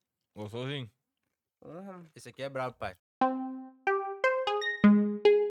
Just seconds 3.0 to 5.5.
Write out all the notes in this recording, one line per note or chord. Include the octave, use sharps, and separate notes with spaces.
C4
G4
C5
G#4
A#6
G#3
G#4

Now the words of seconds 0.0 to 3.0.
Gostosinho. Uhum. Esse aqui é brabo, pai.